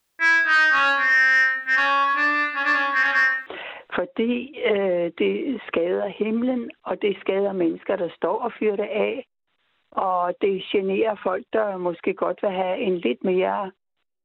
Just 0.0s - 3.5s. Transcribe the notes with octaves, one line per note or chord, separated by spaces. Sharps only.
E4
D#4
C#4
C4
C4
C#4
D4
C#4
D4
C#4
C4
C#4
C4